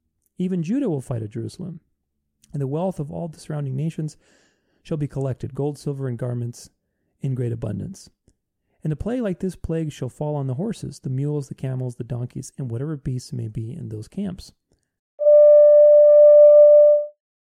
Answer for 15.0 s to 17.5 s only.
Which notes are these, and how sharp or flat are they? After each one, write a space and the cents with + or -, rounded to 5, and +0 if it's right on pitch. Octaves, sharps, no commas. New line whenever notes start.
D5 +15